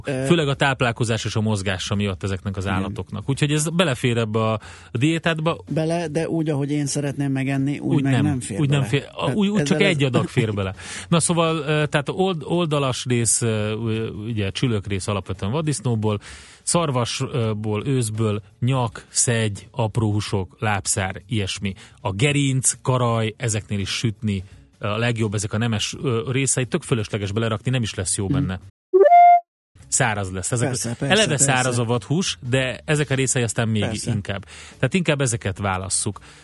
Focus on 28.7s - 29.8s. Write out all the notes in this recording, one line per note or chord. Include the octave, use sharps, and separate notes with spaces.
F#4
G4
D5
F5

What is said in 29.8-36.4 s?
Száraz lesz. Ezek, Persze, persze, eleve persze. száraz a vadhús, de ezek a részei aztán még Persze. inkább. Tehát inkább ezeket válasszuk.